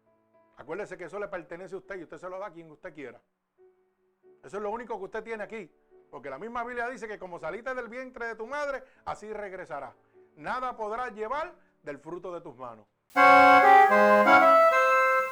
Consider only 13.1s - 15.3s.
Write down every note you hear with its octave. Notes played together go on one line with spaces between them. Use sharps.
C#4 C5 C#5 F#5
G4 G#4
G#3 C5
C#4 E4 F5 F#5
E5
C5 E6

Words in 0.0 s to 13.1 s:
Acuérdese que eso le pertenece a usted y usted se lo da a quien usted quiera. Eso es lo único que usted tiene aquí. Porque la misma Biblia dice que como saliste del vientre de tu madre, así regresará. Nada podrás llevar del fruto de tus manos.